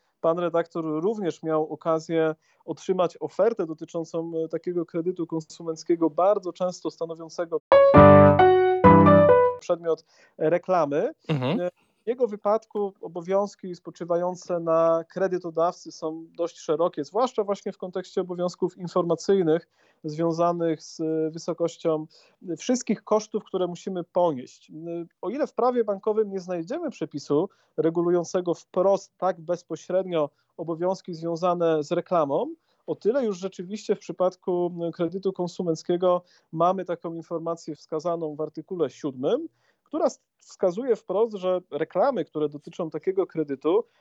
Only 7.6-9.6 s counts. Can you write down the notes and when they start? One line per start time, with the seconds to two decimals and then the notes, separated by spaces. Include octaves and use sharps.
7.72 C#5
7.94 G2 D3 D4 D5
8.39 F#4 F#5
8.84 G2 E3 B4 B5
9.06 D5 D6
9.29 B4 B5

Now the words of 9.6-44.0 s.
przedmiot reklamy. Mhm. E, w jego wypadku obowiązki spoczywające na kredytodawcy są dość szerokie, zwłaszcza właśnie w kontekście obowiązków informacyjnych związanych z wysokością wszystkich kosztów, które musimy ponieść. O ile w prawie bankowym nie znajdziemy przepisu regulującego wprost tak bezpośrednio obowiązki związane z reklamą, o tyle już rzeczywiście w przypadku kredytu konsumenckiego mamy taką informację wskazaną w artykule 7, która wskazuje wprost, że reklamy, które dotyczą takiego kredytu,